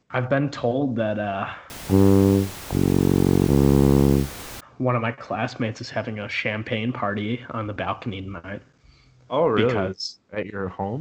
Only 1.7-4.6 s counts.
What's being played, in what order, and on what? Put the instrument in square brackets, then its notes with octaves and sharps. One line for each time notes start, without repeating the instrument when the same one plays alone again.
[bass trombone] G2
F#1
C#2